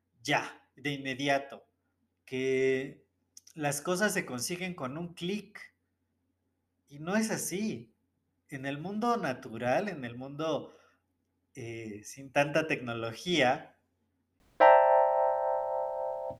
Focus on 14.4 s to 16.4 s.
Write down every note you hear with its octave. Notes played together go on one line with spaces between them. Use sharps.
C5 D5 E5 G5 A5 A#5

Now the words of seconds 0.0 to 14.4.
ya, de inmediato, que las cosas se consiguen con un clic. Y no es así. En el mundo natural, en el mundo eh, sin tanta tecnología,